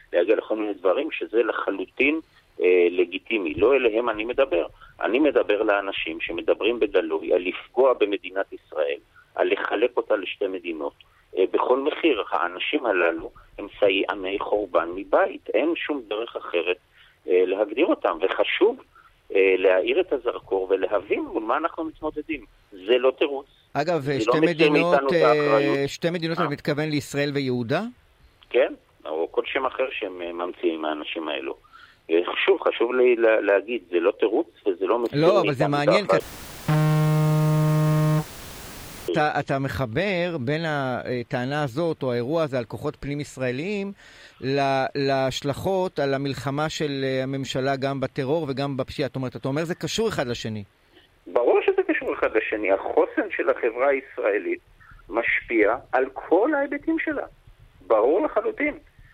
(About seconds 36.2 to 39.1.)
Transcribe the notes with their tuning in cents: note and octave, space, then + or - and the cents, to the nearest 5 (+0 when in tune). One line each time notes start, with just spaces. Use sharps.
D#3 -20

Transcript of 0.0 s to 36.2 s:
להגיע לכל מיני דברים, שזה לחלוטין אה, לגיטימי. לא אליהם אני מדבר. אני מדבר לאנשים שמדברים בגלוי על לפגוע במדינת ישראל, על לחלק אותה לשתי מדינות. אה, בכל מחיר, האנשים הללו הם סייעני חורבן מבית, אין שום דרך אחרת אה, להגדיר אותם, וחשוב אה, להאיר את הזרקור ולהבין מול מה אנחנו מתמודדים. זה לא תירוץ. אגב, שתי לא מדינות, אה, שתי מדינות, אני מתכוון לישראל ויהודה? כן, או כל שם אחר שהם אה, ממציאים, האנשים האלו. חשוב, חשוב לי להגיד, זה לא תירוץ וזה לא מסתיר לא, אבל זה מעניין, כי